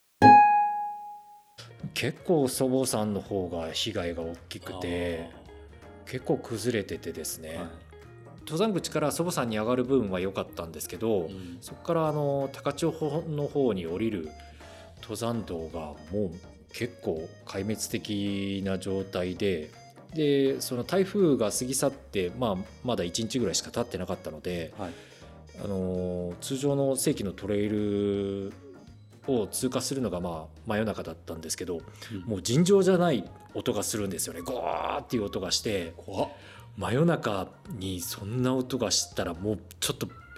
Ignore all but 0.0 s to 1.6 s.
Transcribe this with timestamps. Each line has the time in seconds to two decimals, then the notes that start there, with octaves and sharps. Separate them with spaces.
0.22 G#5